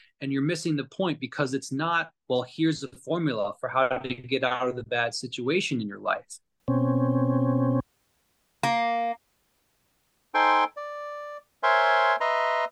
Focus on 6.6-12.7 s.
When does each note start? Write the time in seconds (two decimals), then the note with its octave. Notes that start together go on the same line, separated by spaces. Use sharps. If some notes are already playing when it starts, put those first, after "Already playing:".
6.68 B2 C4 C#4
8.63 A#3
10.34 D#4 A4 C5 G5 G#5 C6
10.77 D5
11.63 A#4 C5 C#5 E5 G#5 C6
12.21 B4 D#5 E5 A#5 C6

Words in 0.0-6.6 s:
and you're missing the point because it's not well here's the formula for how to get out of the bad situation in your life